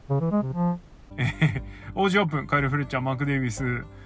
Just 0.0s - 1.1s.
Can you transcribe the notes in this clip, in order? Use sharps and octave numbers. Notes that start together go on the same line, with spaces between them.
C#3
E3
G#3
C3
F3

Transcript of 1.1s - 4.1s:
えー、王子オープン、カイル・フレッチャー、マーク・デイビス、